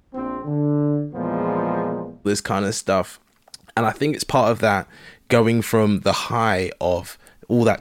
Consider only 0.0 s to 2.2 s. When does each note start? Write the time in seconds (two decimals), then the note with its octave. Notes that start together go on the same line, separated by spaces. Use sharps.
0.14 A#1 C4
0.44 D3
1.14 E2 A#2 F3 G#3 B3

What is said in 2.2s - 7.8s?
this kind of stuff. And I think it's part of that going from the high of all that